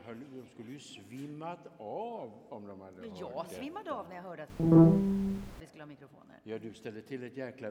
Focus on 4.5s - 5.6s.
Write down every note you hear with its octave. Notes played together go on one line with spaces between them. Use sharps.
E3
E3
G3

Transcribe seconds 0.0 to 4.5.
höll, de skulle ju svimmat av om de hade Men hört jag det. svimmade av när jag hörde att